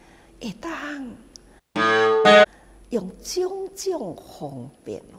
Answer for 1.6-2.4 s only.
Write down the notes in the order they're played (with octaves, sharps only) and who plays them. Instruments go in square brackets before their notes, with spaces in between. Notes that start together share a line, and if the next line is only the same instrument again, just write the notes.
[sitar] A2
[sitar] G#3 [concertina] D#5 F#5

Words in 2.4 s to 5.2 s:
用种种方便